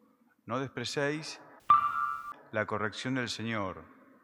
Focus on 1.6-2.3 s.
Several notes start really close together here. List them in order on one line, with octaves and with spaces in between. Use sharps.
D6 E6 F6